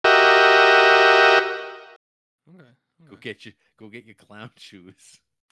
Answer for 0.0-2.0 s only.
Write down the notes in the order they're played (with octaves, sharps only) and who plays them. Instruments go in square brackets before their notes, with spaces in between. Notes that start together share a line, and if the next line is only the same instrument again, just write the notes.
[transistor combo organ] F#4 G4 A#4 D#5 E5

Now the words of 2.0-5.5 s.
Okay. go get your go get your clown shoes